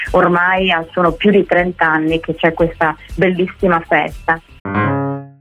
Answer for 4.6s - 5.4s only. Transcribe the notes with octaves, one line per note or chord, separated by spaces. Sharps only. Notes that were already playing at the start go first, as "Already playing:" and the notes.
G2
G#2
C#3